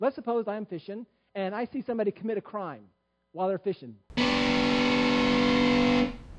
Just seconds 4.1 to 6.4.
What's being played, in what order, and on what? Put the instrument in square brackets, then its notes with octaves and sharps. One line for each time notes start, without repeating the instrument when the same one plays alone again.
[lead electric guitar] B3 D4